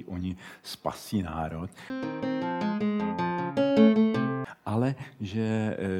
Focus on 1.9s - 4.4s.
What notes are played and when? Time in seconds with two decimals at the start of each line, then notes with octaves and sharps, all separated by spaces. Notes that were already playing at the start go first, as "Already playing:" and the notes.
Already playing: C4
2.03 D#3
2.22 C4
2.41 F3
2.61 G#3
2.80 G#3
3.00 F2
3.18 F3
3.38 C#3
3.57 C#4
3.76 A3
3.96 A3
4.14 C3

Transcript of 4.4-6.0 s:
ale že e,